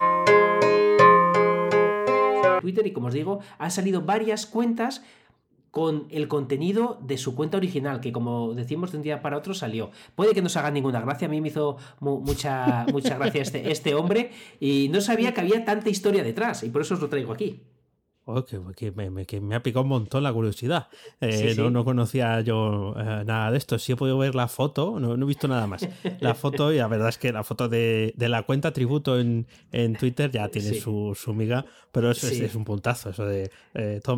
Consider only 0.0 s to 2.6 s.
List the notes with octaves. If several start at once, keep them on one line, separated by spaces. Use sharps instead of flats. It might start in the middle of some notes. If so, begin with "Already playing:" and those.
Already playing: F3 D#4
G#3
D#4
F3
G#3
G#3
C4
F#3